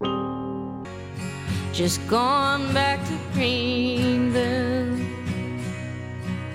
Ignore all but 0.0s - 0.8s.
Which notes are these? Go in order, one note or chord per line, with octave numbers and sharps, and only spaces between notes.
D#1 G3 C4 D#6 F7 G7